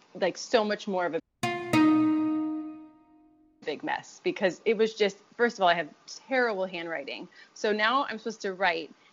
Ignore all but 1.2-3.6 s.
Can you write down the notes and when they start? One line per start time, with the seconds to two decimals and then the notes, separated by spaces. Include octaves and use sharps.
1.43 F4
1.73 D#4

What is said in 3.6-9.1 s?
big mess because it was just first of all I have terrible handwriting. So now I'm supposed to write